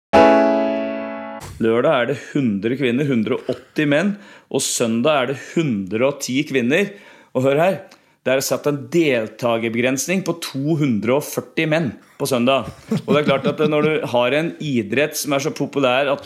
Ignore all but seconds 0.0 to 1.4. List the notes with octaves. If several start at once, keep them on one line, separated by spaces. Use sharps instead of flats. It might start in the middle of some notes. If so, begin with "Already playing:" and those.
A3 C#4 E4 G#4 B4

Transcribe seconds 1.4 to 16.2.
Lørdag er det 100 kvinner, 180 menn. Og søndag er det 110 kvinner. Og hør her. Det er satt en deltakerbegrensning på 240 menn på søndag. Og det er klart at Når du har en idrett som er så populær at